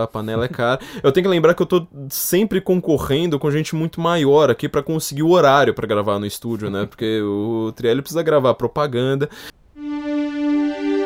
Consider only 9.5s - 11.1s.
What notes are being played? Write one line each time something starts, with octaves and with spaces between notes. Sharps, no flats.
D4
G4